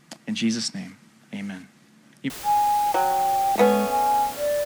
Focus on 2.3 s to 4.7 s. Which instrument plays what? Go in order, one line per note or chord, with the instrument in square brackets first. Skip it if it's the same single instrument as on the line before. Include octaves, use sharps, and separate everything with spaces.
[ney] G#5
[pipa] F#3 [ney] G5
[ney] G#3 [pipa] A3 B3 C#4
[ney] G#5
D5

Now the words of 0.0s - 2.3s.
In Jesus' name, amen. You